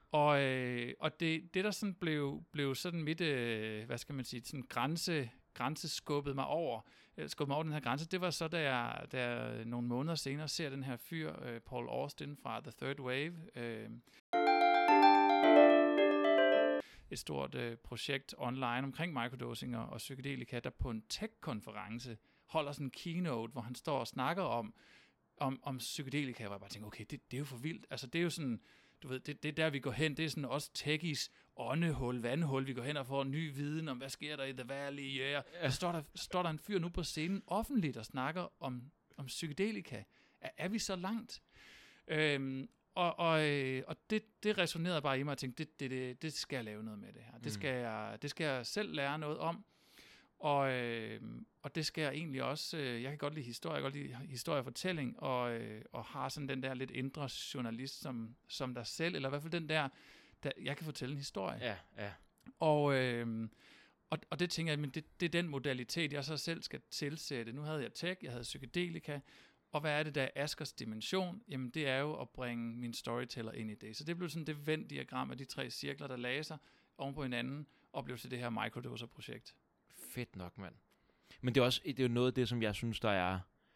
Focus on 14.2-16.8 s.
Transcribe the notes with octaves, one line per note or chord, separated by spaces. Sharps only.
D4 F4 A4 F5
G5
F5
G5
D4 G4 A5
G5
G5
F5
D4 F4 A4 E5
D5
D5
D4 G4 D5
D5
E5
C5
A3 D4 A4 D5